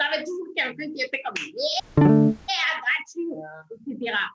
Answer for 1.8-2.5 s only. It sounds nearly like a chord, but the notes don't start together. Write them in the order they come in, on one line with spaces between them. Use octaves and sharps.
D3 D4 F#3 A3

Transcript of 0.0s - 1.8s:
T'avais toujours quelqu'un qui était comme, yeah,